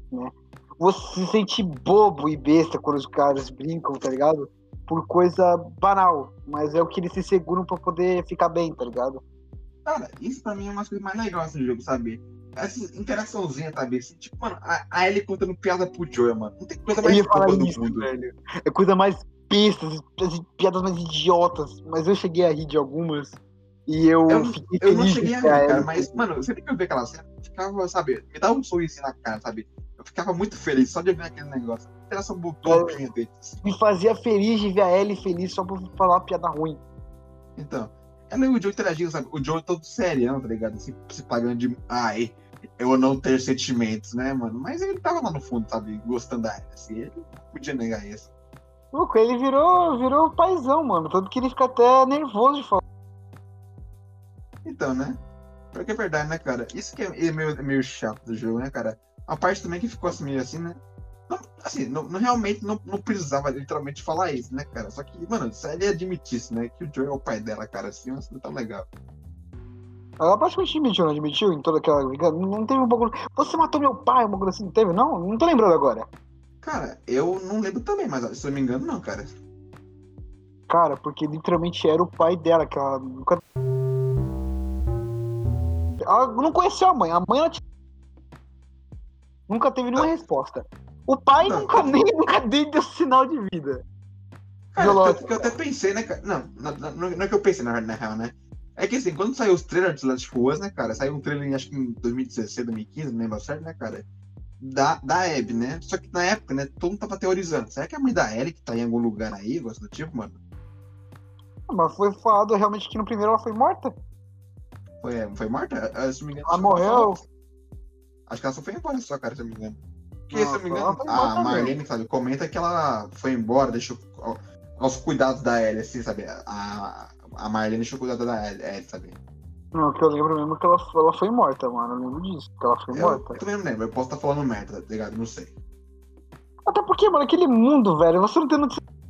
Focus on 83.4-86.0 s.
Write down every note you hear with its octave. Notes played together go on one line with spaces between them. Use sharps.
C3
C2
A#2
E2